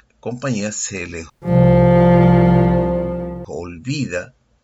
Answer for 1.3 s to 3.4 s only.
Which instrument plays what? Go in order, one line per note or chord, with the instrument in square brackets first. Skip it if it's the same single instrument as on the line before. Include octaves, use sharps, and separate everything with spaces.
[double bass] C2 F3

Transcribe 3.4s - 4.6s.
olvida